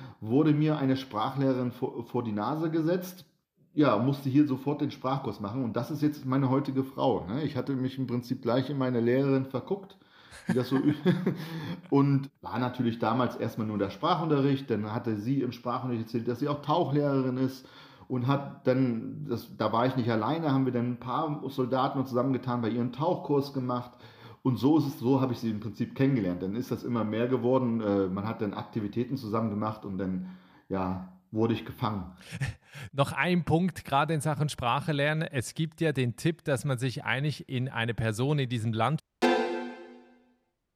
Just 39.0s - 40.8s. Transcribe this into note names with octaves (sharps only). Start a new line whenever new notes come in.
B3 F4 A4 C5 G5 A5